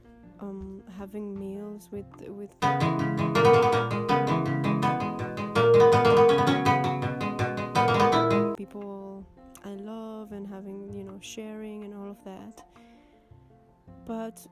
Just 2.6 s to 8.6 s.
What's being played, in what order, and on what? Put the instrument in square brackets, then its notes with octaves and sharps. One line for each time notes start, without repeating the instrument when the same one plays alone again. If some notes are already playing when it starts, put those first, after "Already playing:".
[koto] C#3 B3
E3 G#3
C#3
E3 G#3
A#2 A#3
B3
G#3 A#3
B3
A#2 A#3
G#3
C#3 B3
E3 G#3
C#3
E3 G#3
B2 B3
G#3
B2
G#3
A#2 A#3
G#3
B3
A#2 B3
A#3
G#3
B3
C#3 C#4
B3
F#3 C#4
C#3 B3
F#3
B2
G#3
B2
G#3
A#2 B3
A#3
G#3
B3
A#2 E4
G#3